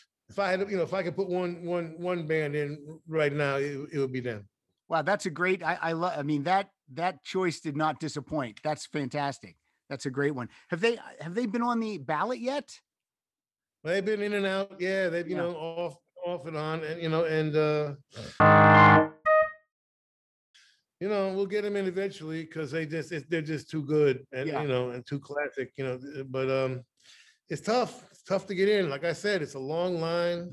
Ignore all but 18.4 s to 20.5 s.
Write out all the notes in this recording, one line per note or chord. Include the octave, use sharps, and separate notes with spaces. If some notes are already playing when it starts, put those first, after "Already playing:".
Already playing: G#2 D#3 G#3 D4
C6
D#5